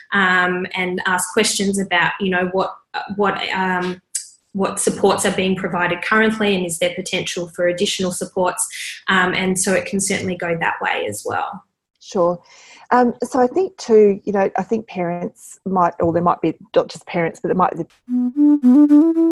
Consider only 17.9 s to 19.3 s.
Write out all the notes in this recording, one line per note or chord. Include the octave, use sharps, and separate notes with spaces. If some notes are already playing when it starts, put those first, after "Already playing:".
B3
D4
B3
D4
D4
E4
E4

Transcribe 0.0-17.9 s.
um, and ask questions about you know what what um, what supports are being provided currently and is there potential for additional supports. Um, and so it can certainly go that way as well. Sure. Um, so I think too, you know, I think parents might, or there might be not just parents, but there might